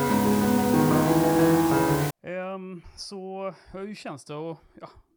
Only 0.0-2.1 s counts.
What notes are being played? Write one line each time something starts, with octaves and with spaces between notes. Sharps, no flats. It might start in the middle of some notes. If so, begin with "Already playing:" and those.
Already playing: C#3 B3
G#2
G#3
B3
B3
D#3
C#2
E3
E3
E3
E3
C#3
D3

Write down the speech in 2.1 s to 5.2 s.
Ehm, så hur känns det att ja,